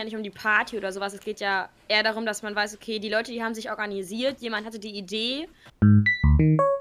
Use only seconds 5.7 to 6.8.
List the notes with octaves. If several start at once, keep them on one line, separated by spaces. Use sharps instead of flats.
G#2
B6
D2
D#3
C#5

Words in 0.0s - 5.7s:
ja nicht um die Party oder sowas, es geht ja eher darum, dass man weiß, okay, die Leute, die haben sich organisiert, jemand hatte die Idee